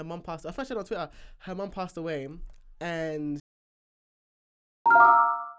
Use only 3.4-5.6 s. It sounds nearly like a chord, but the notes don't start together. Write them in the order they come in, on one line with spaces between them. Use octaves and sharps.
A#5 F6 F5 D6 E6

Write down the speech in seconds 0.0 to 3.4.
mum passed. I first shared on Twitter. Her mum passed away, and